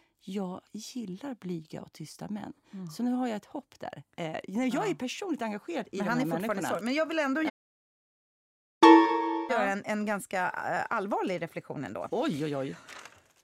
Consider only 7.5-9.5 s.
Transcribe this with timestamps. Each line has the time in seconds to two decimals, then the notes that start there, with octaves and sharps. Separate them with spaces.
8.83 E4 A4 A#4 C#5 A5 C#6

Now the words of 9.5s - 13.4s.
göra en, en ganska uh, allvarlig reflektion ändå. Oj, oj, oj.